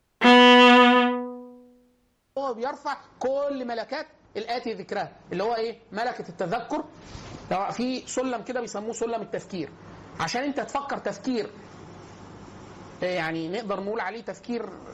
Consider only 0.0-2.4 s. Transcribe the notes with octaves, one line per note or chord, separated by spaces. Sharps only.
B3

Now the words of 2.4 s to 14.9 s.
هو بيرفع كل ملكات الآتي ذكرها اللي هو إيه؟ ملكة التذكر. في سلم كده بيسموه سلم التفكير. عشان أنت تفكر تفكير يعني نقدر نقول عليه تفكير